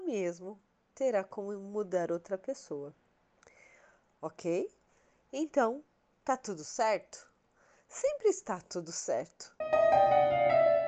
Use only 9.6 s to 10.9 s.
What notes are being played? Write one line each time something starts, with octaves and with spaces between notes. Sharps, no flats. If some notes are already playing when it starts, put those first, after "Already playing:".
Already playing: D#5
D#5 E5
D5 G5
F#5
F5
D5
D#5 E5
D5